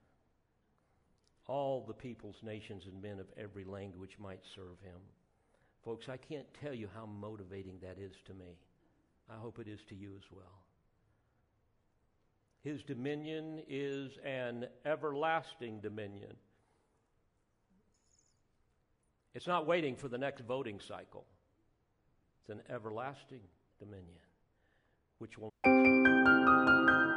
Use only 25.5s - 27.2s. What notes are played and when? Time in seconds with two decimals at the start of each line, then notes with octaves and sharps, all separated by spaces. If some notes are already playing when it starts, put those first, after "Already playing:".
25.64 C4 G4 C5 G5 D7
25.85 D7
26.05 G6
26.26 F6
26.47 D#6
26.67 F6
26.88 G6